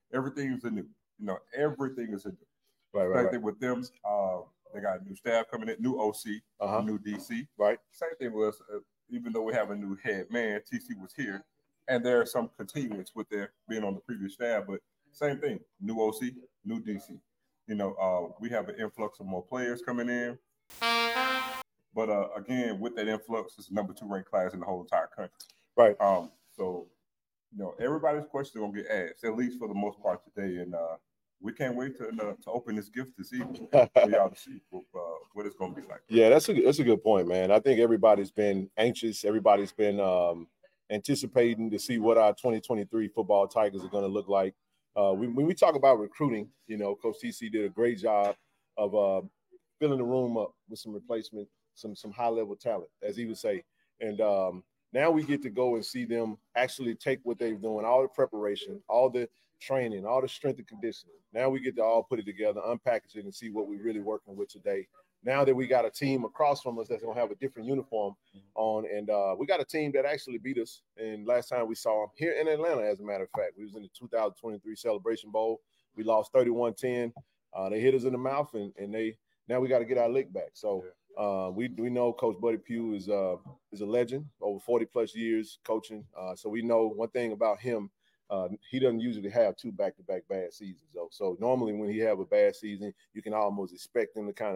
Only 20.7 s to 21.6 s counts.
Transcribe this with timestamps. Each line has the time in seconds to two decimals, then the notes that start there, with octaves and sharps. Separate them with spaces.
20.82 A#3
21.15 C4